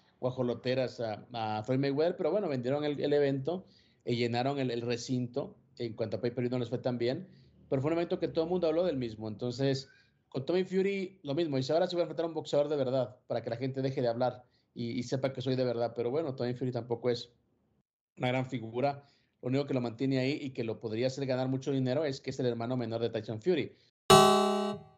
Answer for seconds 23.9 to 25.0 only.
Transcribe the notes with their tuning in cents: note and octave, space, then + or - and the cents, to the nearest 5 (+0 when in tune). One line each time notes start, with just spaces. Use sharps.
G#3 -5 G4 -45 E5 +0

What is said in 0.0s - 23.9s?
guajoloteras a, a, Floyd Mayweather, pero bueno, vendieron el, evento y llenaron el, recinto. En cuanto a pay per no les fue tan bien, pero fue un evento que todo el mundo habló del mismo. Entonces, con Tommy Fury, lo mismo. Dice, ahora se va a enfrentar a un boxeador de verdad, para que la gente deje de hablar y, y sepa que soy de verdad. Pero bueno, Tommy Fury tampoco es una gran figura lo único que lo mantiene ahí y que lo podría hacer ganar mucho dinero es que es el hermano menor de Tyson Fury.